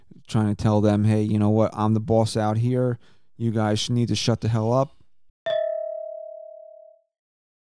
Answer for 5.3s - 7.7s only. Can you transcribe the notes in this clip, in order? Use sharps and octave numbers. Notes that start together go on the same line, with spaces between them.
D#5 E5